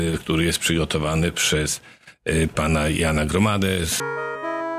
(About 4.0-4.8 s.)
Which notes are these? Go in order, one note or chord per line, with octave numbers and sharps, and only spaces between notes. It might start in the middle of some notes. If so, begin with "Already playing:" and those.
Already playing: C#3 A#4
D#5
E4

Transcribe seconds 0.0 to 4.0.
który jest przygotowany przez pana Jana Gromadę,